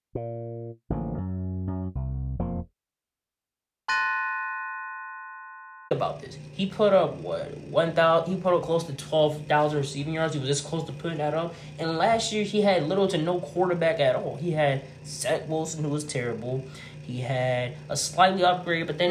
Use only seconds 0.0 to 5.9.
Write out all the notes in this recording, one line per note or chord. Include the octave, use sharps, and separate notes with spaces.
A#2
A1 D3 F3 A#3
F#2
F#2
C2
E1 F2 F3 A#3
A5 C6 F#6 A6 A#6 D#7